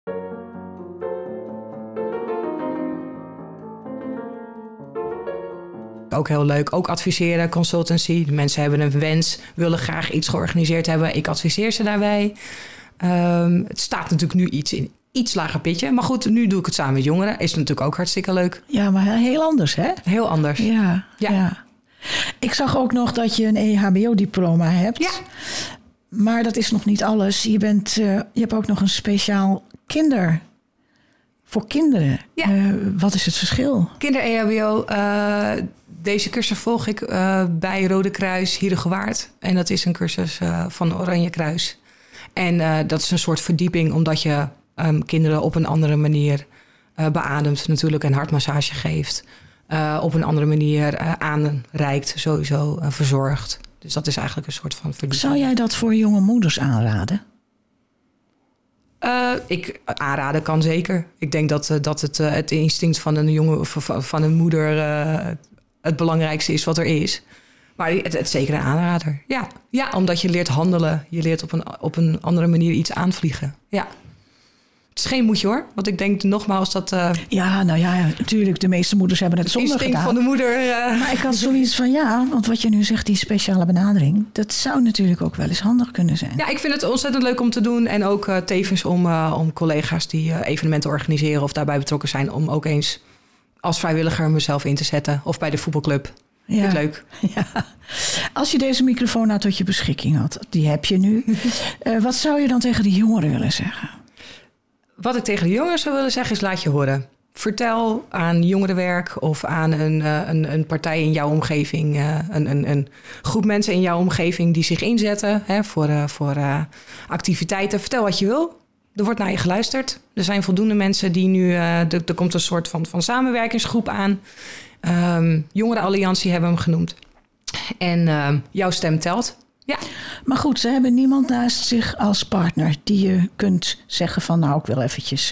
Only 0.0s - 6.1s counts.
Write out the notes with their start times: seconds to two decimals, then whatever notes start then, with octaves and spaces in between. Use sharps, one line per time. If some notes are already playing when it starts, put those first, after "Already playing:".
0.07 F#2 A#4 C#5
0.31 A#3
0.55 F#2
0.78 F3
1.01 F#3 A4 C5
1.26 A2
1.48 A2
1.72 A2
1.96 F3 A4 C5
2.12 F#4 A#4
2.20 A#3
2.28 F4 A4
2.43 F3 D#4 F#4
2.59 C4 D#4
2.67 A#1
2.75 C4 D#4
2.91 A1
3.15 A1
3.38 A1
3.62 A3
3.85 A2 C4
4.01 C4
4.08 A3
4.17 A#3
4.32 A3
4.56 A3
4.79 C#3
4.95 F4 A4
5.03 C#2
5.11 F#4 A#4
5.27 F3 A#4 C#5
5.51 F3
5.74 A2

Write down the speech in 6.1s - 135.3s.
ik ook heel leuk. Ook adviseren, consultancy. De mensen hebben een wens, willen graag iets georganiseerd hebben. Ik adviseer ze daarbij. Ehm, het staat natuurlijk nu iets in iets lager pitje. Maar goed, nu doe ik het samen met jongeren. Is natuurlijk ook hartstikke leuk. Ja, maar heel anders, hè? Heel anders. Ja, ja. Ja. Ik zag ook nog dat je een E EHBO-diploma hebt. Ja. Maar dat is nog niet alles. Je, bent, eh, je hebt ook nog een speciaal kinder... Voor kinderen. Ja. Eh, wat is het verschil? Kinder-EHBO, eh, deze cursus volg ik eh, bij Rode Kruis Hierengewaard. En dat is een cursus van Oranje Kruis. En eh, dat is een soort verdieping, omdat je ehm, kinderen op een andere manier eh, beademt natuurlijk en hartmassage geeft. Eh, op een andere manier aanreikt, sowieso verzorgt. Dus dat is eigenlijk een soort van verdieping. Zou jij dat voor jonge moeders aanraden? Ik aanraden kan zeker. Ik denk dat, dat het, het instinct van een jongen of van- van een moeder het belangrijkste is wat er is. Maar het, het is zeker een aanrader. Ja. ja, omdat je leert handelen. Je leert op een, op een andere manier iets aanvliegen. Ja. Het is geen moedje hoor. Want ik denk nogmaals dat eh Ja, nou ja, natuurlijk. De meeste moeders hebben het zonder gedaan. van de moeder... eh, Maar ik had zoiets van ja, want wat je nu zegt, die speciale benadering, dat zou natuurlijk ook wel eens handig kunnen zijn. Ja, ik vind het ontzettend leuk om te doen. En ook eh, tevens om, om collega's die evenementen organiseren of daarbij betrokken zijn, om ook eens als vrijwilliger mezelf in te zetten. Of bij de voetbalclub. Vind ik leuk. Ja. Als je deze microfoon nou tot je beschikking had, die heb je nu. Eh, wat zou je dan tegen die jongeren willen zeggen? Wat ik tegen de jongeren zou willen zeggen is laat je horen. Vertel aan jongerenwerk of aan een, eh, een, een partij in jouw omgeving, eh, een, een, een groep mensen in jouw omgeving die zich inzetten hè, voor, voor activiteiten. Vertel wat je wil. Er wordt naar je geluisterd. Er zijn voldoende mensen die nu. eh, er, er komt een soort van, van samenwerkingsgroep aan. Ehm Jongerenalliantie hebben we hem genoemd. En ehm, jouw stem telt. Ja, Maar goed, ze hebben niemand naast zich als partner die je kunt zeggen van nou, ik wil eventjes,